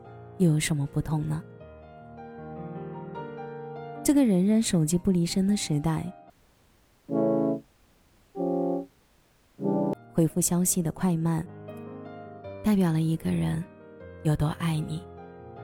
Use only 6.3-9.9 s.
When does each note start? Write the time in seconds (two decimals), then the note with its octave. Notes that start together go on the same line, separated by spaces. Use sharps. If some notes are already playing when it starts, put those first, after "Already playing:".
7.09 C#3 E3 A3 C#4 E4
8.34 F3 C#4 G4
9.59 C#3 E3 G3 D4